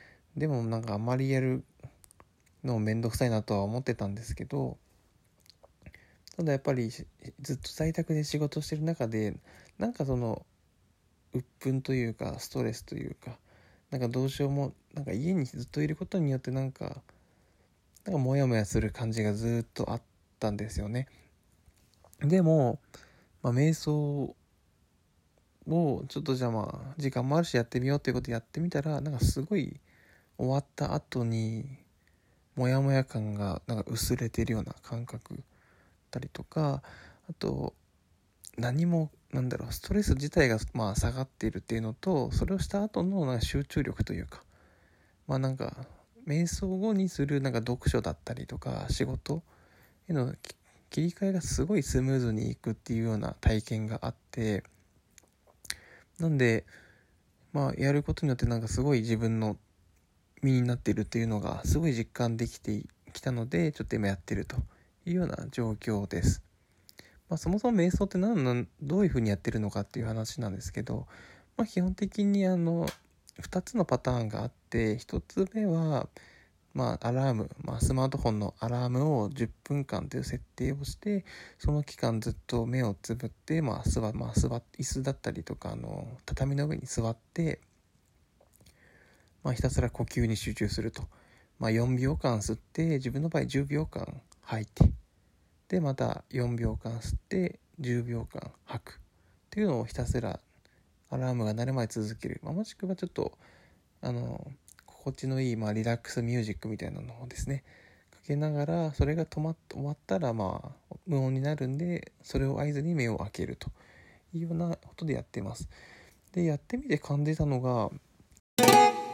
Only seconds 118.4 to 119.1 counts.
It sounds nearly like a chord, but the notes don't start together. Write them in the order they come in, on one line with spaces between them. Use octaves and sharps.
B3 A#4 G4 G#4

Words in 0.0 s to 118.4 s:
でもなんかあまりやるのめんどくさいなとは思ってたんですけど、ただやっぱりずっと在宅で仕事してる中で、なんかその鬱憤というかストレスというかなんかどうしようもなんか家にずっといることによってなんかなんかモヤモヤする感じがずっとあったんですよね。でも、まあ、瞑想をちょっとじゃあまあ時間もあるしやってみようっていうことやってみたらなんかすごい終わった後にモヤモヤ感がなんか薄れてるような感覚だったりとかあと何もなんだろう、ストレス自体がまあ下がっているっていうのと、それをした後のなんか集中力というか、まあなんか、瞑想後にするなんか読書だったりとか、仕事への切り替えがすごいスムーズにいくっていうような体験があって、なんで、まあやることによってなんかすごい自分の身になっているっていうのがすごい実感できてきたので、ちょっと今やってるというような状況です。まあ、そもそも瞑想って何なんどういうふうにやってるのかっていう話なんですけど、まあ、基本的にあの 2つのパターンがあって1つ目は、まあ、アラーム、まあ、スマートフォンのアラームを10分間という設定をして その期間ずっと目をつぶって、まあ座まあ、座椅子だったりとかあの畳の上に座って、まあ、ひたすら呼吸に集中すると、まあ、4秒間吸って自分の場合10秒間吐いて。で、また4秒間吸って10秒間吐くっ ていうのをひたすらアラームが鳴るまで続ける。まあ、もしくはちょっと、あの、心地のいい、まあ、リラックスミュージックみたいなのをですね、かけながら、それが止まっ、終わったら、まあ、無音になるんで、それを合図に目を開けるというようなことでやってます。で、やってみて感じたのが、